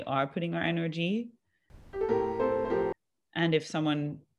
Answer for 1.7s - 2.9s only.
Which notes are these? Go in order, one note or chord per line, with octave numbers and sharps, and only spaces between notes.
G4
A4
A2 G4 A#4
C4 A4 C5
C5
F3 G4 A#4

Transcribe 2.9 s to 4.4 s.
And if someone